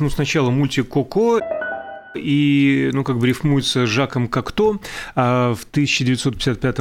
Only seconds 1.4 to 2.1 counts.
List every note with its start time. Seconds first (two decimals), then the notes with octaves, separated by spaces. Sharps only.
1.41 E5
1.51 D#5
1.61 F#6
1.72 G5